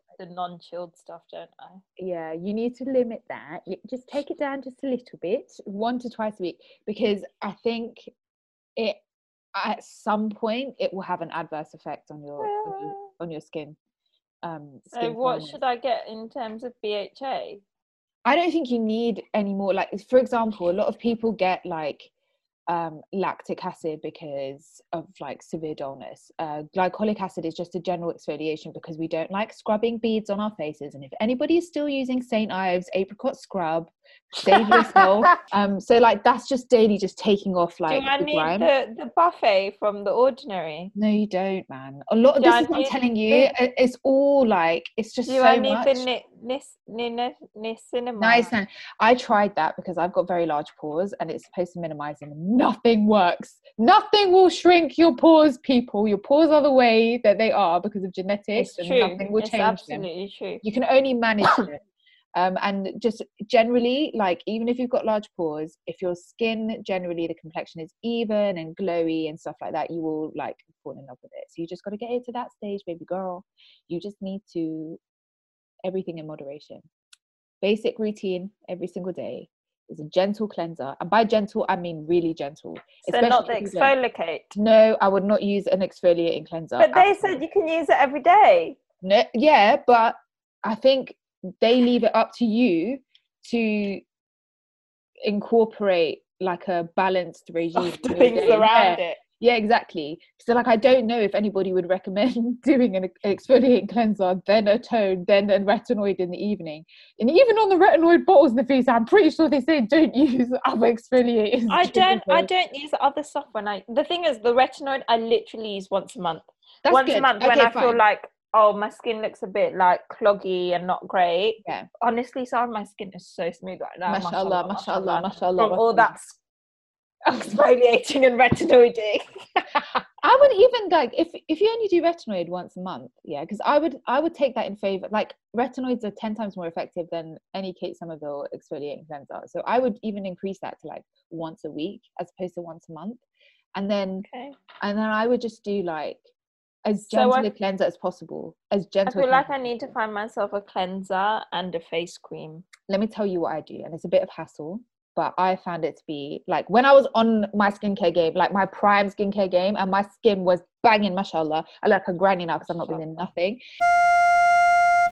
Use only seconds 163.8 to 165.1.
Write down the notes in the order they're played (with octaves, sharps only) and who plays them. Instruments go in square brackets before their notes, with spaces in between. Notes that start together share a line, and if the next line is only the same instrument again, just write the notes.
[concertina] F5